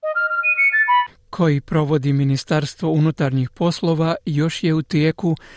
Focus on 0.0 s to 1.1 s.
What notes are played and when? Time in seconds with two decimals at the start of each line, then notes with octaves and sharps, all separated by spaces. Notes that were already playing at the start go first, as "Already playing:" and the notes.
0.03 D#5
0.15 F6
0.29 F6
0.43 D#7
0.57 C#7
0.73 A6
0.88 B5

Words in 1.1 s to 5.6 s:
koji provodi Ministarstvo unutarnjih poslova još je u tijeku,